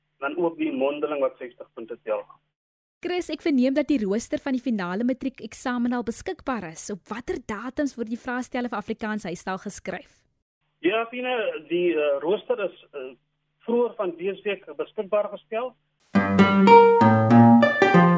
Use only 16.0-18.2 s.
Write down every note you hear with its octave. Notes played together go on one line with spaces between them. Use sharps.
G2
G3
A#4
A2
A#2
D5
G4
F3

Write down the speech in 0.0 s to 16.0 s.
dan ook die mondeling wat 50 punte tel. Chris, ek verneem dat die rooster van die finale matriek eksamen al beskikbaar is. Op watter datums word die vraestelle vir Afrikaans huistaal geskryf? Ja, Fina, die uh, rooster is uh, vroeër van dese week beskikbaar gestel